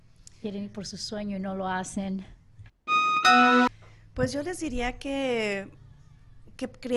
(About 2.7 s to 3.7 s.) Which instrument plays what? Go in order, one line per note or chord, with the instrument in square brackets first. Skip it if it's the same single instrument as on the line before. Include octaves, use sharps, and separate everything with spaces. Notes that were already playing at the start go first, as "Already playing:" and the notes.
[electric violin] D#6
[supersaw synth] B3 [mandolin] F#4 [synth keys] D#6 [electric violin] E6